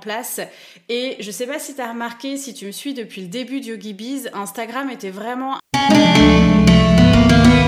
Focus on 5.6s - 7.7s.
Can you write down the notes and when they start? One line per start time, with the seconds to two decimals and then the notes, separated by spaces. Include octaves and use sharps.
5.74 C3 C#4
5.89 G#3 D#4
5.95 D4
6.05 F3
6.15 C#2 A3
6.35 C3
6.51 G#3
6.67 F3 A3
6.82 C#2
6.98 G#2 B3
7.13 G#1 A#3
7.29 D#3 A#3
7.45 B3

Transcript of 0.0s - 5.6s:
place. Et je sais pas si tu as remarqué, si tu me suis depuis le début de YogiBiz, Instagram était vraiment